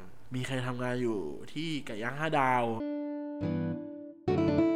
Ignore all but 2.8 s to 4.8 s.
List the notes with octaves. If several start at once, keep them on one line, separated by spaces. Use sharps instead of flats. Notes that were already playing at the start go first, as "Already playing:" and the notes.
Already playing: D4
G2 E3 B3
F#2 D3 A3 F#4
E4
D4
E4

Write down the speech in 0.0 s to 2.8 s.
มีใครทำงานอยู่ที่ไก่ย่างห้าดาว